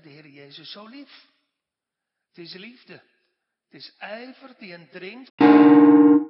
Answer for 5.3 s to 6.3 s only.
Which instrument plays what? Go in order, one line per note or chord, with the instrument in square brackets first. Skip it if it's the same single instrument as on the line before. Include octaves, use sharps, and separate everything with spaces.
[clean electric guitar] D4 D#4 A#4 F#5 G#5